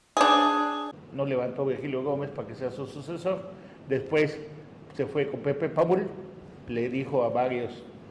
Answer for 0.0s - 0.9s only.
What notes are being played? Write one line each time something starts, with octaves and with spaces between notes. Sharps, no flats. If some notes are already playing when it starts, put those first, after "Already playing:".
D4 G#4